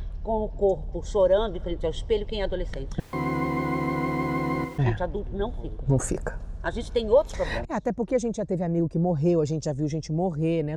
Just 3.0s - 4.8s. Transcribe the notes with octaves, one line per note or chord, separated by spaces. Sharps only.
D2 E3 C4 F#4 B4 C6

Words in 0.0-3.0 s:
com o corpo chorando em frente ao espelho quem é adolescente.